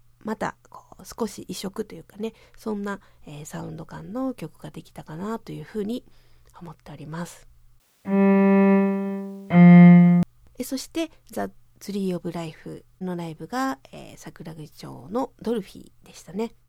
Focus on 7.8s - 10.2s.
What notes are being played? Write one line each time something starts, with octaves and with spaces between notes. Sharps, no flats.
G3
F3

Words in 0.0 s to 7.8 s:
またこう少し異色というかねそんな、えーサウンド感の曲ができたかなというふうに思っております。